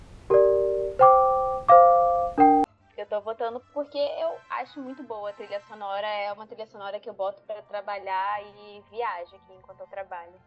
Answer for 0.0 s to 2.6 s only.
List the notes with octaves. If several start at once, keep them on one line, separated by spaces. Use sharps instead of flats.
G4 A#4 D5
C5 G5 D6
C5 F5 D6
D4 A#4 G5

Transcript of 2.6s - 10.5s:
Eu tô votando porque eu acho muito boa a trilha sonora, é uma trilha sonora que eu boto para trabalhar e viajo aqui enquanto eu trabalho.